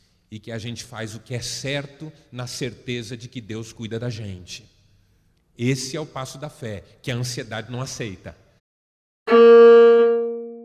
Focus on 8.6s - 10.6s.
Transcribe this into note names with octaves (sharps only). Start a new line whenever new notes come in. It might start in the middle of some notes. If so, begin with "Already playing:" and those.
A#3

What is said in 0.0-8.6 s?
e que a gente faz o que é certo na certeza de que Deus cuida da gente. Esse é o passo da fé, que a ansiedade não aceita.